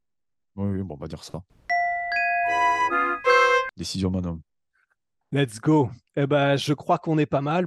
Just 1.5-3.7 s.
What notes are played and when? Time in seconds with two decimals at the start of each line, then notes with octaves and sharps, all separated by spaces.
1.70 F5 B6
2.12 G#6 D#7
2.46 C#2 A2 B5
2.90 B3 C#4 F4 D#6
3.26 F#4 B4 C5 C#6 E6 G6 C7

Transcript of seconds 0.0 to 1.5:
Oui, oui, bon, on va dire ça.